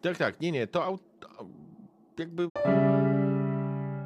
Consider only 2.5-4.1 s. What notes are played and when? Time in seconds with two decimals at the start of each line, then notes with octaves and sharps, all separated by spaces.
2.56 D5
2.65 C#3 G3 E5